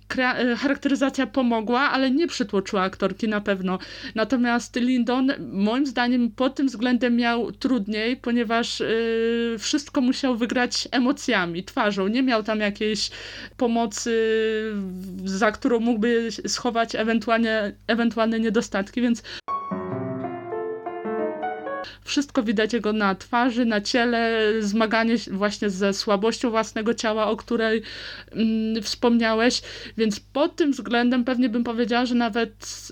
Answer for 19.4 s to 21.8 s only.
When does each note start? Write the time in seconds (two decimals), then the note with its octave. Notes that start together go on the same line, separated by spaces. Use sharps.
19.48 C#6
19.71 F#2
19.92 C3
20.24 F4
20.52 A4
20.86 F4
21.05 A3
21.19 D#4
21.43 F#5
21.66 C#5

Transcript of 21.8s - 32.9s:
wszystko widać jego na twarzy, na ciele, zmaganie właśnie ze słabością własnego ciała, o której mm, wspomniałeś, więc pod tym względem pewnie bym powiedziała, że nawet